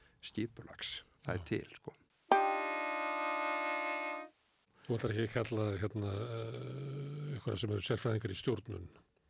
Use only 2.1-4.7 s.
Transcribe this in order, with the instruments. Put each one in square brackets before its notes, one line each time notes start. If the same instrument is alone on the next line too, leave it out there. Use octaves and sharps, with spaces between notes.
[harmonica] D4 D#4 F4 [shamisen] G4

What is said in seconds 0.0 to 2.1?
stipulags það er til sko